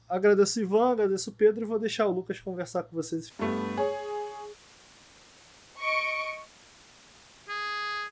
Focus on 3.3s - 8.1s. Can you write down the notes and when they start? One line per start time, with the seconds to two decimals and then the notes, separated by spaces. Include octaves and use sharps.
3.39 G2 G3 A3 B3
3.77 G#4 C#5
5.80 D#5 C#6 C#7 D7
7.49 G#4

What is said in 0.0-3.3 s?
Agradeço o Ivan, agradeço o Pedro e vou deixar o Lucas conversar com vocês e